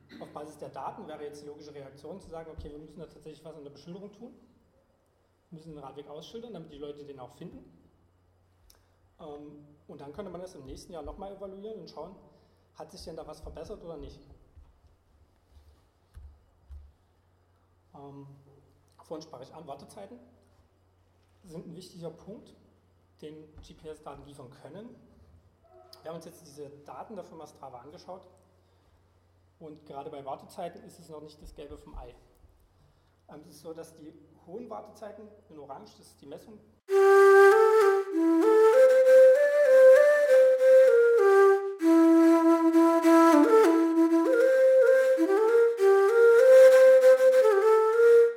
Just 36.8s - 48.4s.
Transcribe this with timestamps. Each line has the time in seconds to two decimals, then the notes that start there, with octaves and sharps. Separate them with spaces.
36.90 G4
37.52 A4
37.82 G4
38.13 E4
38.43 A4
38.73 C5
38.89 C5
39.05 C5
39.36 D5
39.66 C5
39.96 D5
40.28 C5
40.58 C5
40.88 A#4
41.19 G4
41.81 E4
42.73 E4
43.02 E4
43.33 D4
43.44 A#4
43.50 A4
43.65 E4
43.96 E4
44.10 E4
44.26 C5
44.34 A#4
44.41 C5
44.82 A#4
44.87 C5
45.18 E4
45.27 G4
45.37 A4
45.49 A#4
45.79 G4
46.09 A#4
46.40 C5
46.71 C5
47.01 C5
47.17 C5
47.32 C5
47.43 A4
47.52 G4
47.62 A4
47.93 A#4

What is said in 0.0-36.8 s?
auf Basis der Daten wäre jetzt die logische Reaktion zu sagen, okay, wir müssen da tatsächlich was an der Beschilderung tun, wir müssen den Radweg ausschildern, damit die Leute den auch finden. Ähm, und dann könnte man das im nächsten Jahr nochmal evaluieren und schauen, hat sich denn da was verbessert oder nicht. Ähm, vorhin sprach ich an, Wartezeiten sind ein wichtiger Punkt. Den GPS-Daten liefern können. Wir haben uns jetzt diese Daten der Firma Strava angeschaut und gerade bei Wartezeiten ist es noch nicht das Gelbe vom Ei. Ähm, es ist so, dass die hohen Wartezeiten in Orange, das ist die Messung